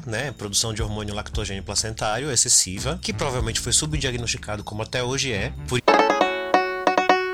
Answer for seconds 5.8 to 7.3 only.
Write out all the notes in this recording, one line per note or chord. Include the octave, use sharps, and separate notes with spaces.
A3 C#4 E4 A4
G#4
A4
G#4
F#4
F#4
F#4
F#4
F#4